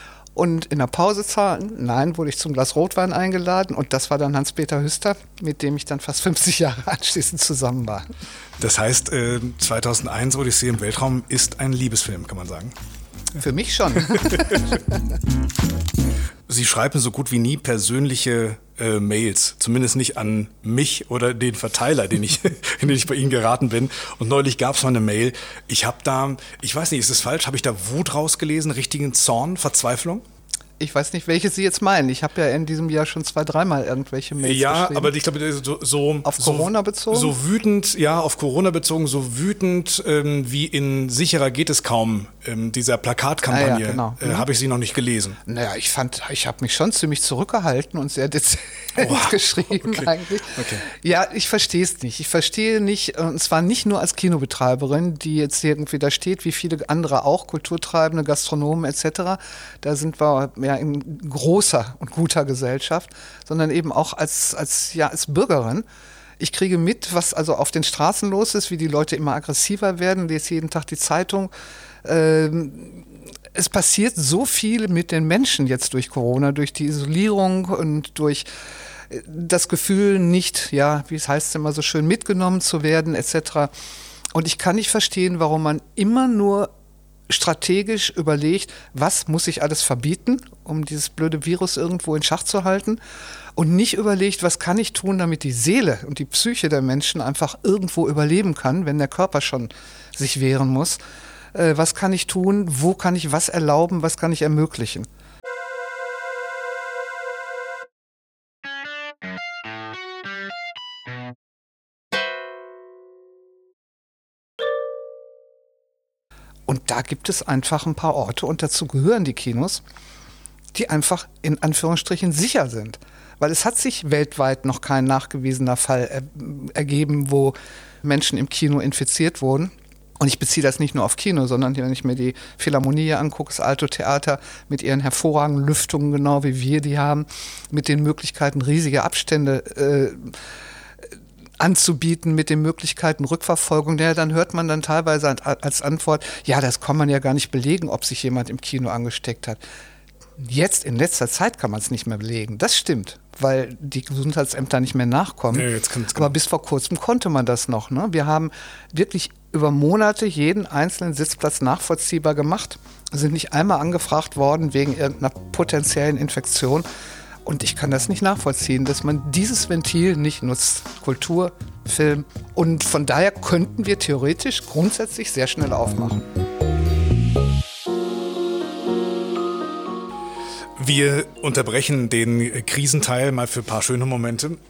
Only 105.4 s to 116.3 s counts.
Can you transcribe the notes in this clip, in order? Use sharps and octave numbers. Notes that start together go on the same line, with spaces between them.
B4 C5 F5
C#4
D4
F#2
F5
A2
F#4
G3
F5
B5
B2
F#4 B4 C5 E5
A#4 C5 D5 D6